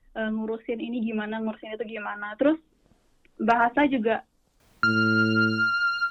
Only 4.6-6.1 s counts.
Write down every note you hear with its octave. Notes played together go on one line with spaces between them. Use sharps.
A2 F6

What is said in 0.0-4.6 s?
uh, ngurusin ini gimana ngurusin itu gimana. Terus bahasa juga